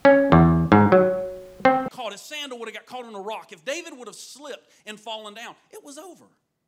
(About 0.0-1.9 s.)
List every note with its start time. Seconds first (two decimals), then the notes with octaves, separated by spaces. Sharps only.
0.05 C#4
0.32 E2
0.72 G#2
0.92 F#3
1.65 C4